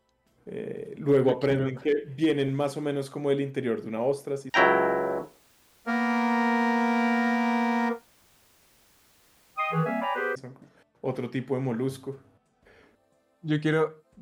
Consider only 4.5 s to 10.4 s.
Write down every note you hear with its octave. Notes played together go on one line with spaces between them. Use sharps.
C#2 F#3 E4 G5 A#5
A#3 B3 A#4
D#5 G5 C6 D#6
D#3 E3 G#4
G3 A#3 C4 E5 F5 G#5
C#5 D5 G5 G#5 A#5 B5
B3 G4 G#4 B4 C5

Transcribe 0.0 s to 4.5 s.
eh, luego aprenden que vienen más o menos como del interior de una ostra, sí,